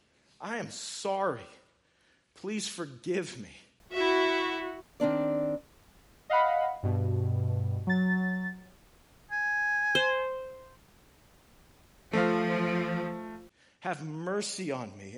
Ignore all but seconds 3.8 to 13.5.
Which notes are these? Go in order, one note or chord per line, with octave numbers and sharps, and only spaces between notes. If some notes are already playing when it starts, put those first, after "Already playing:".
E4 F#4 E5
D#3 C4 D4 D5
D#5 F5 F#5 B5
G2 B2
F#3 A6
G#5
C5
F3 A3 F5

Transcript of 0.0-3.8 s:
I am sorry. Please forgive me.